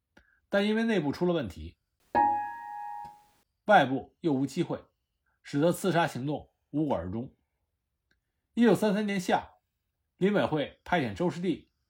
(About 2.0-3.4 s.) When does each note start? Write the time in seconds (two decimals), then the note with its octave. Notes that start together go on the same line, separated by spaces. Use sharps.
2.15 G#5 A#5